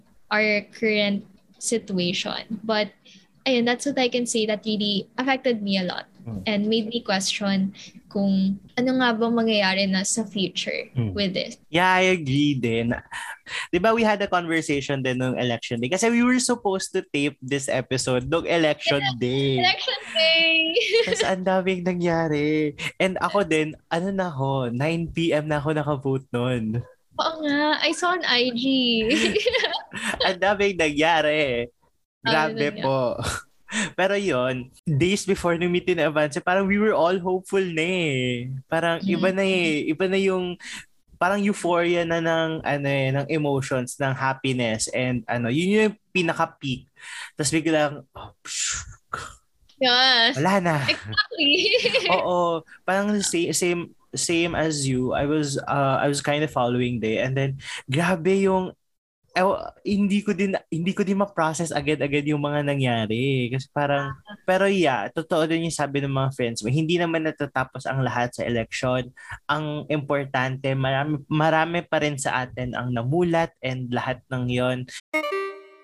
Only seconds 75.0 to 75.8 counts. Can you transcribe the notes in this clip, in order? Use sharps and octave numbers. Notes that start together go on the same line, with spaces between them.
D#4
D5
G4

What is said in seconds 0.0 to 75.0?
our current situation. But ayun, that's what I can say that really affected me a lot Mm. and made me question kung ano nga ba mangyayari na sa future Mm. with this. Yeah, I agree din. Di ba we had a conversation din nung election day? Kasi we were supposed to tape this episode nung election day. Election day! Tapos ang daming nangyari. And ako din, ano na ako, 9pm na ako nakavote nun. Oo nga, I saw on IG. ang daming nangyari. Grabe Ano po. Pero yon days before nung meeting na Avance, parang we were all hopeful na eh. Parang iba na eh. Iba na yung parang euphoria na ng ano eh, ng emotions, ng happiness and ano, yun yung pinaka-peak. Tapos biglang oh, yes. wala na. Exactly. Oo, parang same same same as you. I was uh, I was kind of following day and then grabe yung ew- hindi ko din hindi ko din ma-process agad-agad yung mga nangyari kasi parang pero yeah, totoo din yung sabi ng mga friends mo. Hindi naman natatapos ang lahat sa election. Ang importante, marami marami pa rin sa atin ang namulat and lahat ng 'yon